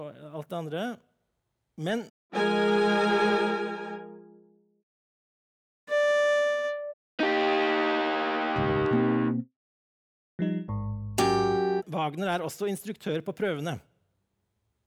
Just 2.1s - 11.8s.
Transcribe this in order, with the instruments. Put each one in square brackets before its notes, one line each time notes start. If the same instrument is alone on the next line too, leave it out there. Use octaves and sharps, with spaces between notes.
[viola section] F3 G#3 A#4 G#5
[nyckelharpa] D5
[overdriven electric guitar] D#4 G4
[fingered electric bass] D#1 G#1 C#2
B2 A#3 C4
[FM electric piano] F3 G3 D#4
A1 G#2
[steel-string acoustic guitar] F#2 G4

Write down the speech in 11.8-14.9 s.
Wagner er også instruktør på prøvene.